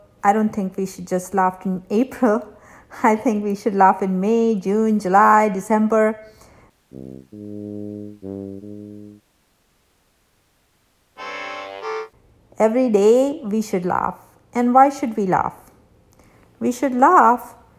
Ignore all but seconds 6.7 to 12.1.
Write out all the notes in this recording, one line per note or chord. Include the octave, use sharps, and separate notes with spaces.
C2
G#2
G2
G#2
G2 C4 C#4 A4
F3 F#3 G4 A4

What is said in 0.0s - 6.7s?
I don't think we should just laugh in April. I think we should laugh in May, June, July, December.